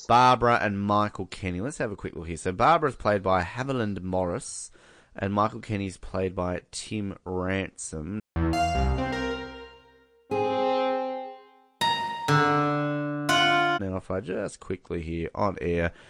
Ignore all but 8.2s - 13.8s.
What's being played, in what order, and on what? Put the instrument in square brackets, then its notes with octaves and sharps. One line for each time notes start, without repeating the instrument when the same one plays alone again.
[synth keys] E2
F5
C2
C4
A#4
[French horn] C4 [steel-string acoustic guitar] G#4
[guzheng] A#5
D3
F4 F#5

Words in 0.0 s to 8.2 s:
Barbara and Michael Kenney. Let's have a quick look here. So Barbara's played by Haviland Morris, and Michael Kenney's played by Tim Ransom.